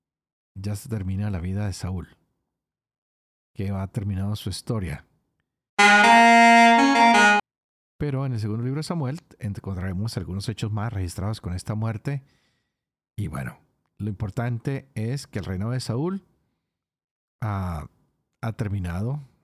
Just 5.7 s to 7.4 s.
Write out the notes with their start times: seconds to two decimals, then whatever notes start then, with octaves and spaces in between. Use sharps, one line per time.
5.79 G#3
6.03 A#3
6.77 C#4
6.95 A#3
7.14 G#3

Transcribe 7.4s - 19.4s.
Pero en el segundo libro de Samuel encontraremos algunos hechos más registrados con esta muerte. Y bueno, lo importante es que el reino de Saúl ha, ha terminado,